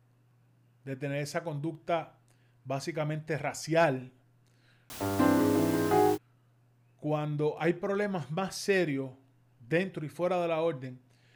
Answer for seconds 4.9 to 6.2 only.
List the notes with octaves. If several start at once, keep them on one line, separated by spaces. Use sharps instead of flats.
G2
E3 C4 D4
G#2
E3
G#2
D#3 F#4 G#4